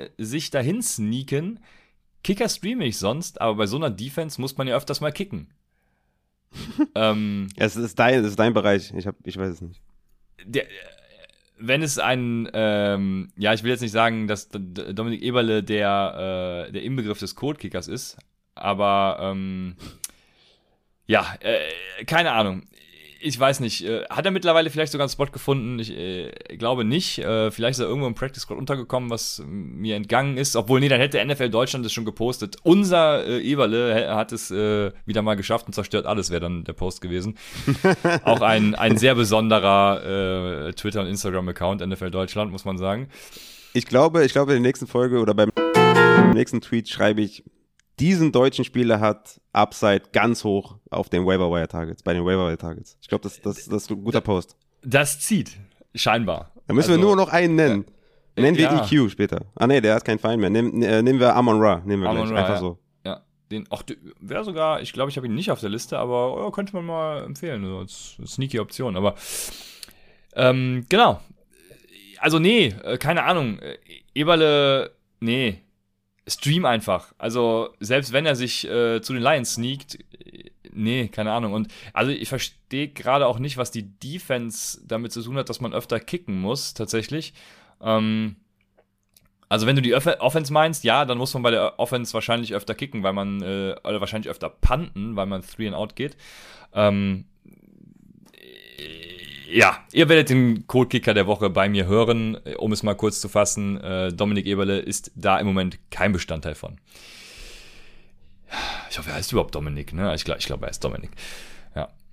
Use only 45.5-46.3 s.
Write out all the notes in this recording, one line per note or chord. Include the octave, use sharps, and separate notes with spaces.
E4 B4
B2 F3 A4
F4 G#4 A#4 A5
A2 F#3 B3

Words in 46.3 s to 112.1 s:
nächsten Tweet schreibe ich, diesen deutschen Spieler hat Upside ganz hoch auf den Waiver Wire Targets, bei den Waiver Wire Targets. Ich glaube, das, das, das ist ein guter Post. Das zieht, scheinbar. Da müssen also, wir nur noch einen nennen. Äh, nennen wir ja. EQ später. Ah nee, der hat keinen Feind mehr. Nehmen, äh, nehmen wir Amon Ra, nehmen wir Amon gleich. Ra, Einfach ja. so. Ja, den, ach, wäre sogar, ich glaube, ich habe ihn nicht auf der Liste, aber oh, könnte man mal empfehlen, so als sneaky Option. Aber ähm, genau. Also nee, äh, keine Ahnung. Äh, Eberle, nee, Stream einfach. Also, selbst wenn er sich äh, zu den Lions sneakt, nee, keine Ahnung. Und also ich verstehe gerade auch nicht, was die Defense damit zu tun hat, dass man öfter kicken muss, tatsächlich. Ähm, also wenn du die Off Offense meinst, ja, dann muss man bei der Offense wahrscheinlich öfter kicken, weil man, äh, oder wahrscheinlich öfter punten, weil man three and out geht. Ähm, ja, ihr werdet den Codekicker der Woche bei mir hören. Um es mal kurz zu fassen, äh, Dominik Eberle ist da im Moment kein Bestandteil von. Ich hoffe, er heißt überhaupt Dominik, ne? Ich glaube, ich glaub, er heißt Dominik. Ja.